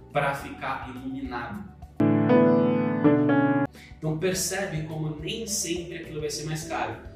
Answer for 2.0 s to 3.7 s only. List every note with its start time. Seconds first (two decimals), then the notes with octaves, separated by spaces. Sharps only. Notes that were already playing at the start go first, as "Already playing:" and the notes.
Already playing: A2 D3 E3 D4
2.29 A2 E3 B3
3.04 B2 D3 D4
3.29 C#4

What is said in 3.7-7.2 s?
Então percebe como nem sempre aquilo vai ser mais caro.